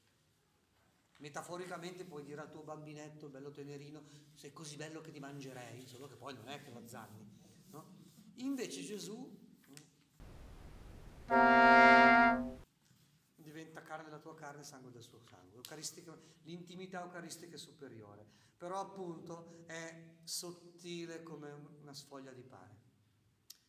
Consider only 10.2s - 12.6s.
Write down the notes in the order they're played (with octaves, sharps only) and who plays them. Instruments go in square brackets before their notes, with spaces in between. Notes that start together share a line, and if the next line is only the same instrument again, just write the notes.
[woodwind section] C3 B3 [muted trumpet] A#3 [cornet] F5 [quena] A#5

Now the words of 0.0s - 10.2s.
Metaforicamente puoi dire al tuo bambinetto, bello tenerino, sei così bello che ti mangerei, solo che poi non è che lo azzanni. No? Invece Gesù